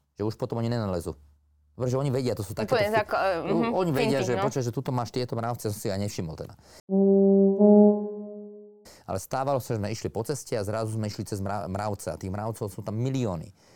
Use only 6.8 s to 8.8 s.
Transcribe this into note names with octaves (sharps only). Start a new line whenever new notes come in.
G3
G#3